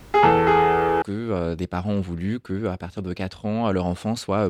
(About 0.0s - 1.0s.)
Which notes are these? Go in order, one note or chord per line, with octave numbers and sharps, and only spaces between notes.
G#4
E2 A4
G#4